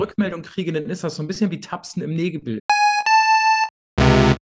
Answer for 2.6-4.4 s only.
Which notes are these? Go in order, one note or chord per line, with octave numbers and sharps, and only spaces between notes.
G#5
A5
C#2 C3